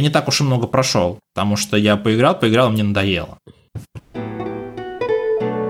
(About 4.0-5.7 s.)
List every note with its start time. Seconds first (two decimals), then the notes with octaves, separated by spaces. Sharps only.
4.14 A2 F#3 B3 E4 G4
4.40 F#4
4.46 G4
4.77 F#4
5.01 B4
5.09 A4
5.40 B2 F#3 A3 D4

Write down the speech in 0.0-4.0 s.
не так уж и много прошел, потому что я поиграл, поиграл, мне надоело.